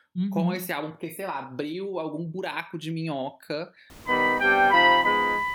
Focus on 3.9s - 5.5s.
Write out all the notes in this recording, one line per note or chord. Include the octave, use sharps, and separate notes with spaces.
D#3 G3 B3 D#4 B5
C3 G3 B3 D4 G5
C3 F3 C4 D#4 B5
F3 G#3 B3 D#4 B5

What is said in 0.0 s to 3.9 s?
Uhum. com esse álbum, porque, sei lá, abriu algum buraco de minhoca